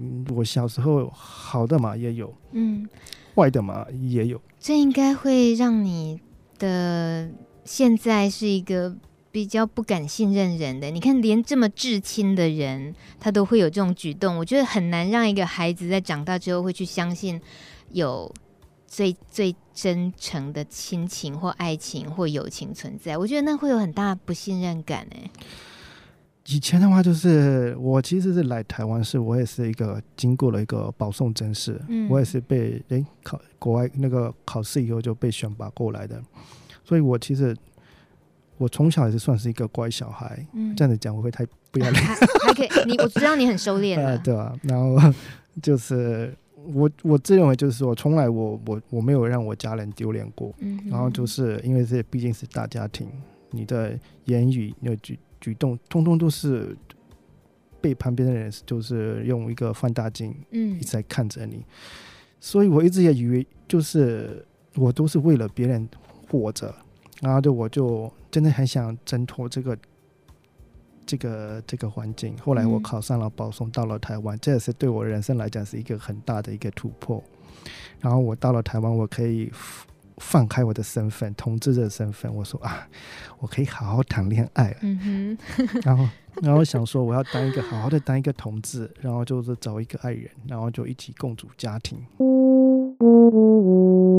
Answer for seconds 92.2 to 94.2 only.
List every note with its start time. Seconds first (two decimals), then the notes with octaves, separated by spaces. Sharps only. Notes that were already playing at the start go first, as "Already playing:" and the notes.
Already playing: C4
93.00 A#3
93.32 A3
93.63 F#3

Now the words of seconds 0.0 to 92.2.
我小时候好的嘛也有，嗯，坏的嘛也有。这应该会让你的现在是一个。比较不敢信任人的，你看，连这么至亲的人，他都会有这种举动。我觉得很难让一个孩子在长大之后会去相信有最最真诚的亲情或爱情或友情存在。我觉得那会有很大不信任感。哎，以前的话，就是我其实是来台湾，是我也是一个经过了一个保送甄试，嗯、我也是被诶、欸、考国外那个考试以后就被选拔过来的，所以我其实。我从小也是算是一个乖小孩，嗯、这样子讲我会太不要脸。还还可以，你我知道你很收敛的、呃，对吧、啊？然后就是我我自认为就是说，从来我我我没有让我家人丢脸过。嗯、然后就是因为这毕竟是大家庭，你的言语、你的举举动，通通都是被旁边的人就是用一个放大镜，嗯，一直在看着你。嗯、所以我一直也以为，就是我都是为了别人活着。然后就我就真的很想挣脱这个这个这个环境。后来我考上了保送，到了台湾，这也是对我人生来讲是一个很大的一个突破。然后我到了台湾，我可以放开我的身份，同志的身份。我说啊，我可以好好谈恋爱。嗯哼。然后然后想说我要当一个好好的当一个同志，然后就是找一个爱人，然后就一起共组家庭。